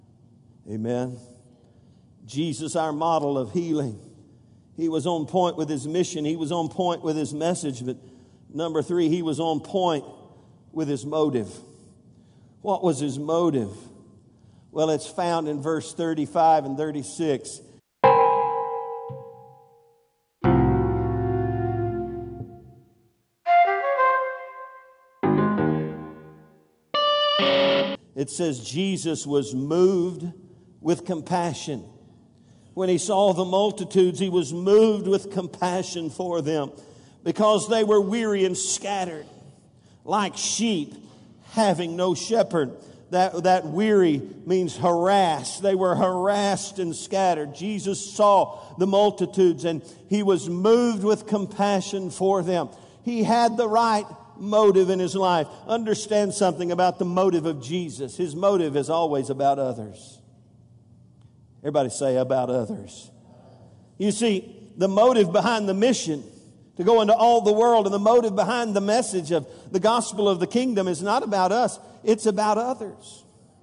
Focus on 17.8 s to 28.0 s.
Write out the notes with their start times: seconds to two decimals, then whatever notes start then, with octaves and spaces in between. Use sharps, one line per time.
18.04 A#4 C5 G5 G#5 B5
20.44 C2 A2 F3 F4 F#4
23.46 F5
23.66 G4
23.82 C#5
23.96 C5
25.23 G#1
25.38 G#3
25.58 D#2
26.95 D5
27.39 G3 C#4